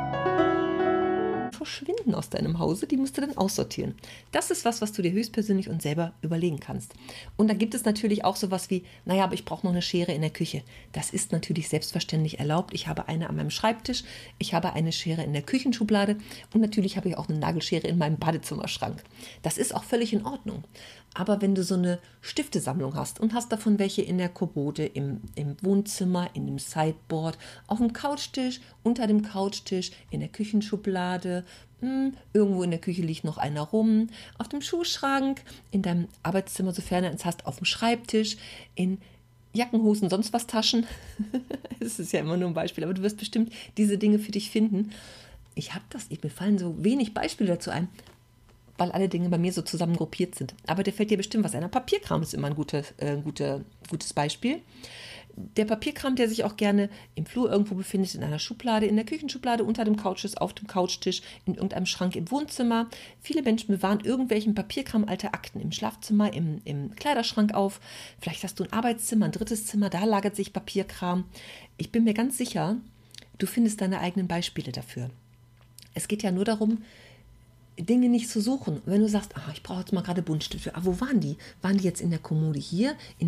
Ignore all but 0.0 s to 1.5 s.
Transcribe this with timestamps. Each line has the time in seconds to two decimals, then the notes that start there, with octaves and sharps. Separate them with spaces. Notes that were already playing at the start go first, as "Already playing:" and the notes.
Already playing: C#2 C#3 E3 F#5 B5
0.13 C#5
0.25 F#4
0.38 E4
0.79 F#4
0.85 E4
1.02 F#4
1.18 A4
1.33 B2 F#4